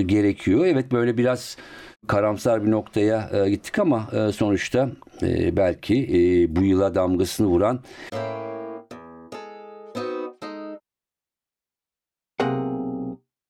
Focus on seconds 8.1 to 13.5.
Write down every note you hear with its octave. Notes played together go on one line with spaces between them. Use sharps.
A2 A#3 C#4 E4 G5
E2
G#3 A4
B3 C4 D#4 F#4
G#3 D#4 A4
B1 C3 A#3 G#4 F#5